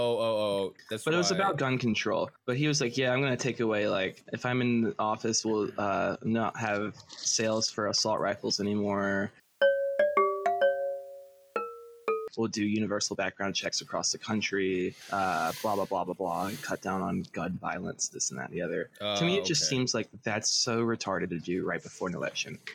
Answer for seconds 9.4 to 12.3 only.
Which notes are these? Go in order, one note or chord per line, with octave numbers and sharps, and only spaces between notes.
C#5
D5
G4
F5
C#5
A#4
A4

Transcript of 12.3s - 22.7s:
We'll do universal background checks across the country. Uh, blah blah blah blah blah, and cut down on gun violence, this and that, and the other." to me, Oh, it just okay. seems like that's so retarded to do right before an election.